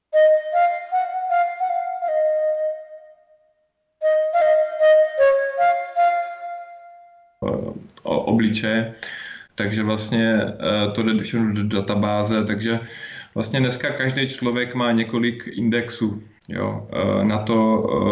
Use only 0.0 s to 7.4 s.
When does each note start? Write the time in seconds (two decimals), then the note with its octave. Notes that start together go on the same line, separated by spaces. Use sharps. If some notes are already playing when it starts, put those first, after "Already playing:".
0.14 D#5
0.53 F5
0.92 F#5
1.30 F5
1.60 F#5
1.70 F5
2.02 F5
2.08 D#5
4.02 D#5
4.34 F5
4.42 D#5
4.80 D#5
5.19 C#5
5.58 F5
5.97 F5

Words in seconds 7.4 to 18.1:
eh, obličeje, takže vlastně to jde do databáze, takže vlastně dneska každý člověk má několik indexů jo, na to,